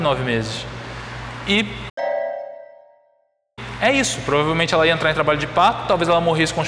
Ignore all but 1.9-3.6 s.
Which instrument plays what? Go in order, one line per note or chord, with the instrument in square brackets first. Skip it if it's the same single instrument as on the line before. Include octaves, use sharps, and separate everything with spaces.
[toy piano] C#5 D5 E5 F5 G5 A#5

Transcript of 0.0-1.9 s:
nove meses. E